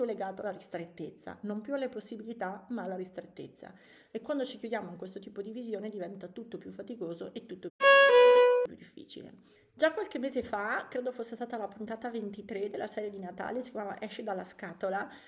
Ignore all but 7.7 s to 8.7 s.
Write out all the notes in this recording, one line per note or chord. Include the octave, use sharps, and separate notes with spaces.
C#5
B4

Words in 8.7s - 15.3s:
più difficile. Già qualche mese fa, credo fosse stata la puntata 23 della serie di Natale, si chiamava Esci dalla scatola,